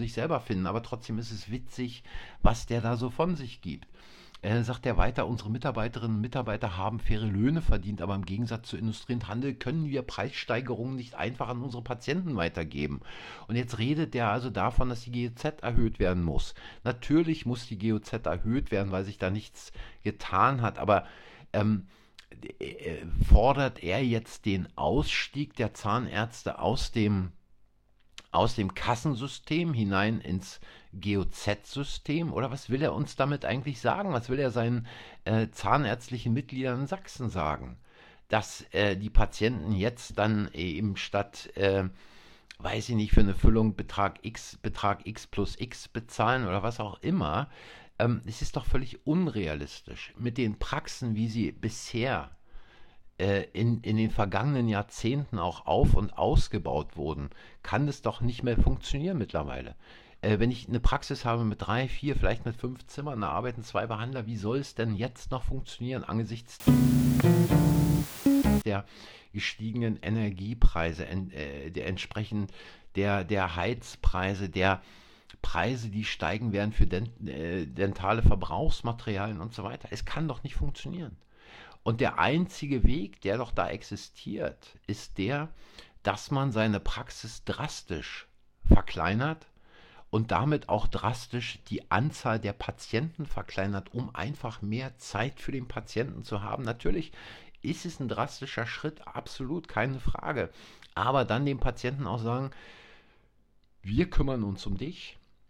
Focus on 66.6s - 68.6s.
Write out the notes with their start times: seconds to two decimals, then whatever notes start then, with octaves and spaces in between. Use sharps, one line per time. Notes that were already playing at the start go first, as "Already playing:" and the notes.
66.67 A1 D2 C#3 B3
67.23 A#2 E3 F3
67.48 G#1 C#2 D3 E3
68.26 C#4
68.44 C#2 G#3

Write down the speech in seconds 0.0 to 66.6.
sich selber finden. Aber trotzdem ist es witzig, was der da so von sich gibt. Äh, sagt er weiter, unsere Mitarbeiterinnen und Mitarbeiter haben faire Löhne verdient, aber im Gegensatz zu Industrie und Handel können wir Preissteigerungen nicht einfach an unsere Patienten weitergeben. Und jetzt redet er also davon, dass die GOZ erhöht werden muss. Natürlich muss die GOZ erhöht werden, weil sich da nichts getan hat, aber ähm, äh, fordert er jetzt den Ausstieg der Zahnärzte aus dem aus dem Kassensystem hinein ins GOZ-System? Oder was will er uns damit eigentlich sagen? Was will er seinen äh, zahnärztlichen Mitgliedern in Sachsen sagen? Dass äh, die Patienten jetzt dann eben statt, äh, weiß ich nicht, für eine Füllung Betrag X, Betrag X plus X bezahlen oder was auch immer. Ähm, es ist doch völlig unrealistisch. Mit den Praxen, wie sie bisher in, in den vergangenen Jahrzehnten auch auf und ausgebaut wurden, kann es doch nicht mehr funktionieren mittlerweile. Äh, wenn ich eine Praxis habe mit drei, vier, vielleicht mit fünf Zimmern, da arbeiten zwei Behandler, wie soll es denn jetzt noch funktionieren angesichts